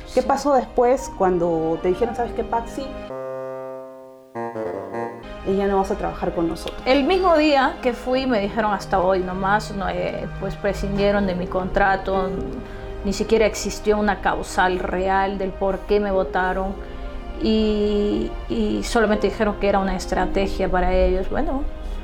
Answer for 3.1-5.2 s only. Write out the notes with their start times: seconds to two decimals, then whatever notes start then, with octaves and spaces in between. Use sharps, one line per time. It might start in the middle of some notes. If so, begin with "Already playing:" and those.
Already playing: C3
4.35 A#2
4.54 A2
4.65 F2
4.73 G2
4.92 A#2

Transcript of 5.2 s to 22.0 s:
Y ya no vas a trabajar con nosotros. El mismo día que fui me dijeron hasta hoy nomás, no, eh, pues prescindieron de mi contrato, ni siquiera existió una causal real del por qué me votaron y, y solamente dijeron que era una estrategia para ellos. Bueno,